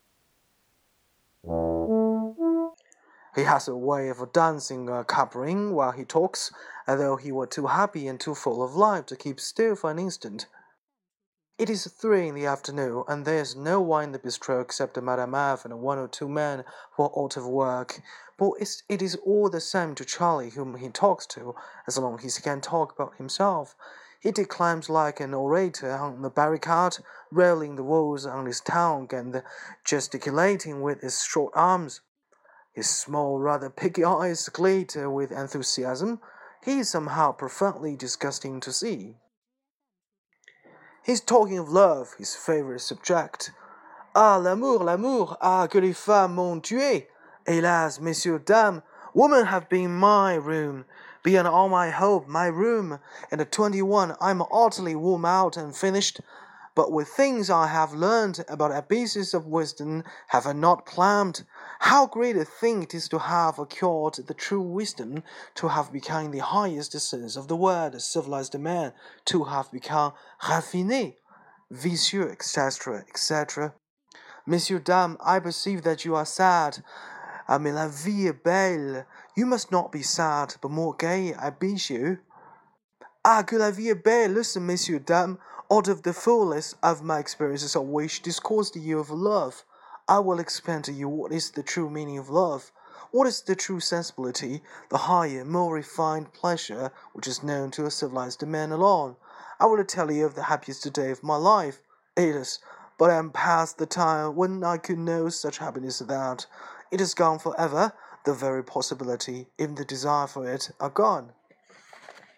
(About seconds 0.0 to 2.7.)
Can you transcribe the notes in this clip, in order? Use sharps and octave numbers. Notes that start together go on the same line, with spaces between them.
E2
A3
E4